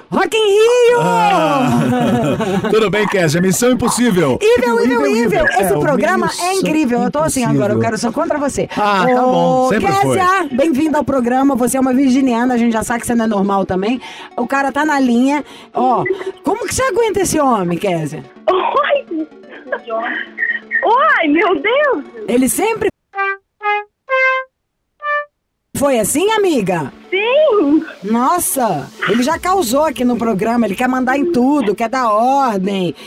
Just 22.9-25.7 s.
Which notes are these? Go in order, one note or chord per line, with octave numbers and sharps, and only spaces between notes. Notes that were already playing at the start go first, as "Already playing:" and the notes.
G4
G#4
C5
D5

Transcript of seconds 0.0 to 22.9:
Rock in Rio! Tudo bem, Késia? Missão Impossível. Ível, ível, ível! É, Esse o programa é incrível. Eu tô assim agora, eu quero só contra você. Ah, tá bom, sempre. Kézia, bem-vinda ao programa. Você é uma virginiana, a gente já sabe que você não é normal também. O cara tá na linha. Ó, como que você aguenta esse homem, Kézia? Oi. Oi, meu Deus. Ele sempre